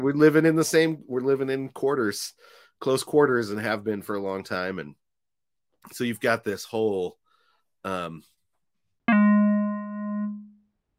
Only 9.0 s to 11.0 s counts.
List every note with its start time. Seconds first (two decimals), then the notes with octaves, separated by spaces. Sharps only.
9.08 A#3
9.12 G#3